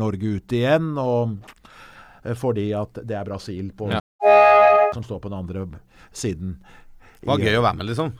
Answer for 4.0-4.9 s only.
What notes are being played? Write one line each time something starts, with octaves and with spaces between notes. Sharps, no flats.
G#4 D#5 F5 G#5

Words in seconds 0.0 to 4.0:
Norge ute igjen. og fordi at det er Brasil på, Ja.